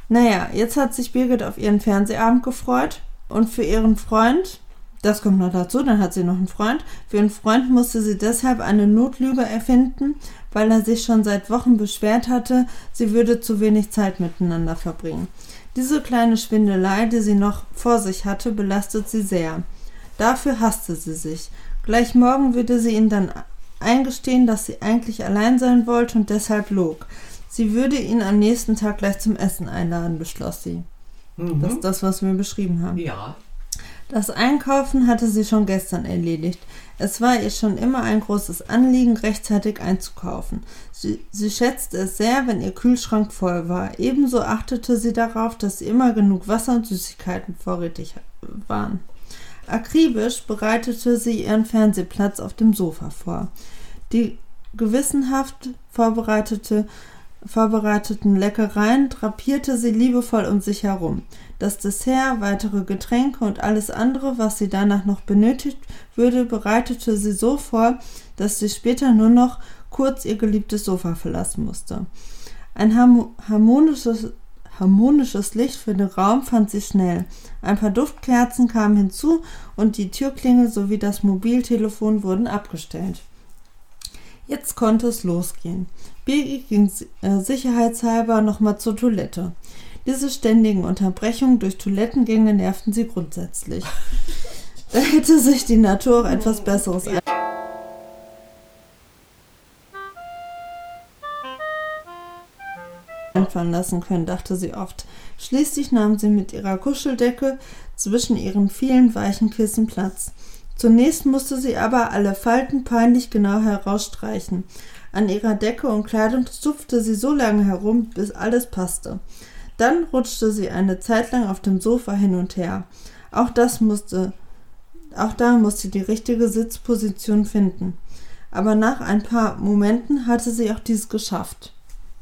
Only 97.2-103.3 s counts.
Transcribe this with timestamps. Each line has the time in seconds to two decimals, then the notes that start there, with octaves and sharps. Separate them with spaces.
97.27 F3 F#3 A3 E4
99.94 G4
100.17 F5
101.23 D5
101.43 C4
101.59 D#5
102.06 F4
102.59 G5
102.76 F3
103.09 E5